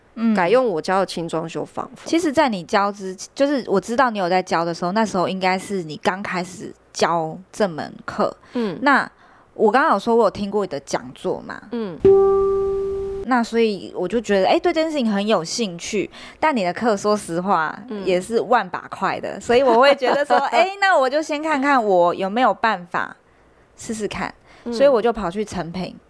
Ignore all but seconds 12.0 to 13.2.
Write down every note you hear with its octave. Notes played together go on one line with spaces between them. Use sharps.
G4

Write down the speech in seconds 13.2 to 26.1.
那所以我就觉得，哎、欸，对这件事情很有兴趣。但你的课，说实话，也是万把块的，嗯、所以我会觉得说， 哎、欸，那我就先看看我有没有办法试试看。所以我就跑去成品